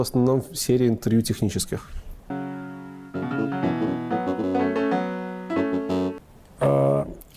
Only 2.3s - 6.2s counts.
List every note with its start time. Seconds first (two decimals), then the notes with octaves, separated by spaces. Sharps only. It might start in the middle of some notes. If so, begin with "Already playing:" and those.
Already playing: C#3 F#3
3.14 F#2 C#3
3.22 B2
3.31 C#3
3.38 A2
3.52 F#3
3.63 F#2 B2 E3
3.81 A2
3.86 F#2
4.10 A2 F#3 B3
4.26 F#2
4.38 A2
4.43 F#2
4.54 B3
4.59 A3 C#4
4.76 A3 C#4
4.91 F#3 B3
5.50 E4
5.56 F#2 A3 C#4
5.72 F#2
5.89 F#2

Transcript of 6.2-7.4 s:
э,